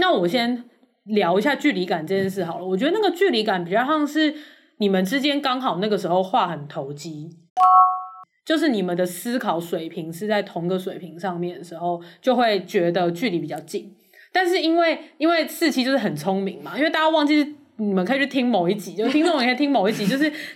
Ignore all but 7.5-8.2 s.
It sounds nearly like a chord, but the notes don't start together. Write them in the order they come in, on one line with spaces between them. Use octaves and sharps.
F#5 C#6 E6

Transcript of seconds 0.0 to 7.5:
那我先。聊一下距离感这件事好了，我觉得那个距离感比较像是你们之间刚好那个时候话很投机，